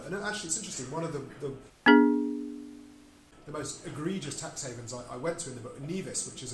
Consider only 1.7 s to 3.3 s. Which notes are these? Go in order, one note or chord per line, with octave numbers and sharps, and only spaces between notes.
B3 D4 G#4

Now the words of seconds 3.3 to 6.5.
the most egregious tax havens I, I, went to in the book, Nevis, which is